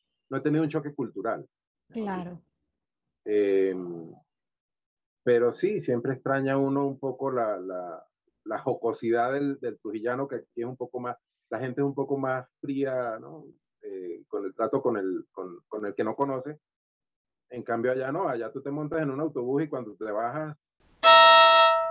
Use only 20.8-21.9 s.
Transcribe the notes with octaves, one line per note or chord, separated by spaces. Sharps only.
E5 A#5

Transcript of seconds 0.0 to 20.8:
no he tenido un choque cultural. Claro. Eh, pero sí, siempre extraña uno un poco la, la, la jocosidad del, del, trujillano, que aquí es un poco más, la gente es un poco más fría, ¿no? Eh, con el trato con el, con, el que no conoce. En cambio allá no, allá tú te montas en un autobús y cuando te bajas